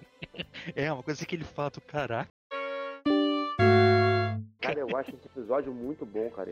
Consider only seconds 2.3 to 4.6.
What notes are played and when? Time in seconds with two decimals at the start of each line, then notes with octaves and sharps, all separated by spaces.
2.52 C#4 A#4 C#5
3.06 D4 G4 D5
3.59 G#2 E3 A3 F#4 C#5 F5